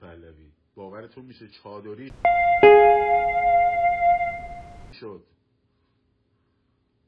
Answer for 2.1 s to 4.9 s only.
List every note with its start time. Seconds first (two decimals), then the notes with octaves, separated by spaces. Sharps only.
2.25 F5
2.63 G#4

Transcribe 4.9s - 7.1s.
شد.